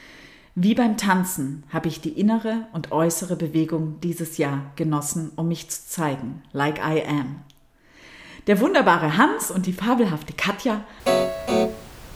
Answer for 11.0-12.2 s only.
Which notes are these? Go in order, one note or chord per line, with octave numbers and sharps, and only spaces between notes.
C#3 F#3 B3 C#5 E5
A2 F#3 B3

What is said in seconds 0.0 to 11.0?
Wie beim Tanzen habe ich die innere und äußere Bewegung dieses Jahr genossen, um mich zu zeigen, like I am. Der wunderbare Hans und die fabelhafte Katja